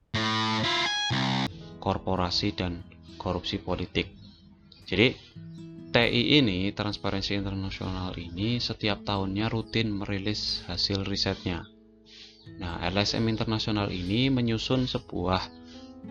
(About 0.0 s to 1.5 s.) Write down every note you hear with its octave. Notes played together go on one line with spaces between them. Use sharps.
A2
E4 F4
G#5
C2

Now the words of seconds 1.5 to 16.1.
korporasi dan korupsi politik. Jadi, TI ini, Transparensi Internasional ini, setiap tahunnya rutin merilis hasil risetnya. Nah, LSM internasional ini menyusun sebuah